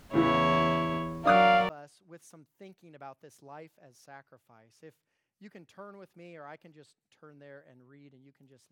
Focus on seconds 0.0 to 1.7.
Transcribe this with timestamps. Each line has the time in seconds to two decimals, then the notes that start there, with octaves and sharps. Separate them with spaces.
0.14 E2 A2 C#3 E3 E4 C#5
1.26 F#3 D4 A#4 D5 F5 D#6 F#6